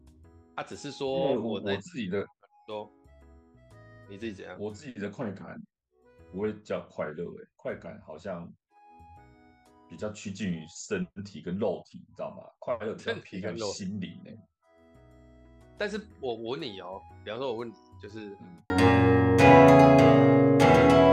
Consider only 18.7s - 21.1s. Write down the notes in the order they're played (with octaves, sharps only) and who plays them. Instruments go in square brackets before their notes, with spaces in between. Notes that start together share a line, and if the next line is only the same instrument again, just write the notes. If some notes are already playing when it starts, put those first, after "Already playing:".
Already playing: [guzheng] F#2 A#4
A#2
E2 C#3 E3 B4
G#4
G#4
A#2
E2 B2 C#4
C#4
E4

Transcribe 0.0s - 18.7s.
它只是说我的自己的说，你自己怎样？我自己的快感不会叫快乐诶，快感好像。比较趋近于身体跟肉体，你知道吗？快乐比较偏向心灵呢。但是我我问你哦，比方说我问你，就是